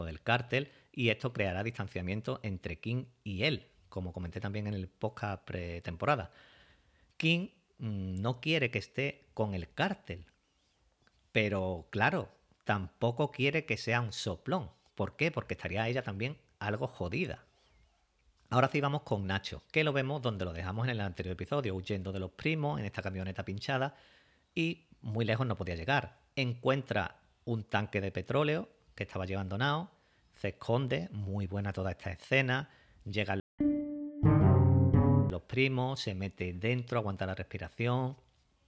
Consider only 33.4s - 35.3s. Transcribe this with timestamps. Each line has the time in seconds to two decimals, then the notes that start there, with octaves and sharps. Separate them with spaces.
33.60 D4
34.23 G#2 D3 D#3
34.41 F#2 C3
34.93 G2 C#3 B3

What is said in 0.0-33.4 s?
del cártel y esto creará distanciamiento entre King y él, como comenté también en el podcast pretemporada. King no quiere que esté con el cártel, pero claro, tampoco quiere que sea un soplón. ¿Por qué? Porque estaría ella también algo jodida. Ahora sí vamos con Nacho, que lo vemos donde lo dejamos en el anterior episodio, huyendo de los primos en esta camioneta pinchada y muy lejos no podía llegar. Encuentra un tanque de petróleo que estaba llevando Nao, se esconde, muy buena toda esta escena, llegan